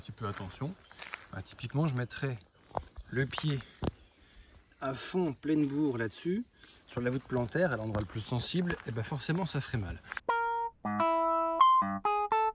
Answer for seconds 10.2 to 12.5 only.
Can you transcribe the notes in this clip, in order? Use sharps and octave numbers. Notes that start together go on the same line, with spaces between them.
A#4
G#2
E4
C6
G2
G#4
A4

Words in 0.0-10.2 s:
petit peu attention. Ben, typiquement, je mettrais le pied à fond, pleine bourre là-dessus, sur la voûte plantaire, à l'endroit le plus sensible, et ben forcément ça ferait mal.